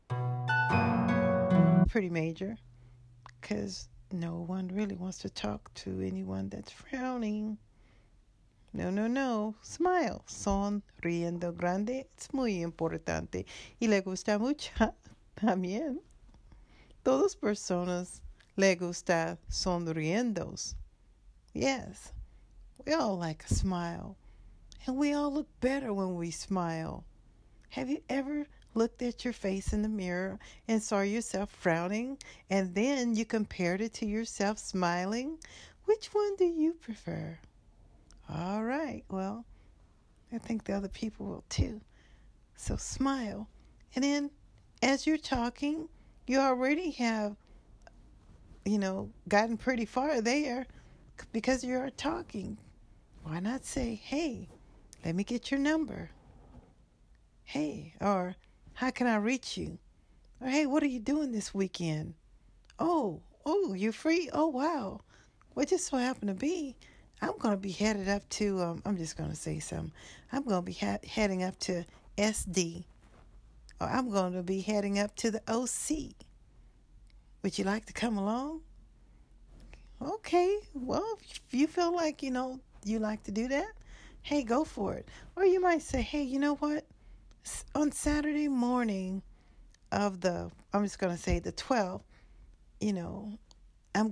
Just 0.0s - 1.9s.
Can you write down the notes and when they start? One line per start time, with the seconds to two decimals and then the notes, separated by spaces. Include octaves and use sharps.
0.10 B2
0.48 A5 F#6
0.69 F1 B1 G2 A#3 D#7
1.08 B3 C#5
1.50 E3 F#3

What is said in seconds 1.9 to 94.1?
pretty major, because no one really wants to talk to anyone that's frowning. No, no, no. Smile. Sonriendo grande. It's muy importante. Y le gusta mucho también. Todas personas le gusta sonriendo. Yes. We all like a smile. And we all look better when we smile. Have you ever looked at your face in the mirror and saw yourself frowning and then you compared it to yourself smiling? Which one do you prefer? All right, well, I think the other people will too. So smile. And then as you're talking, you already have, you know, gotten pretty far there because you're talking. Why not say, hey, let me get your number. Hey, or how can I reach you? Or hey, what are you doing this weekend? Oh, oh, you're free? Oh, wow. Well, just so happen to be, I'm going to be headed up to, um, I'm just going to say something. I'm going to be ha- heading up to SD. Or I'm going to be heading up to the OC. Would you like to come along? Okay, well, if you feel like, you know, you like to do that, hey, go for it. Or you might say, hey, you know what? On Saturday morning of the, I'm just going to say the 12th, you know, I'm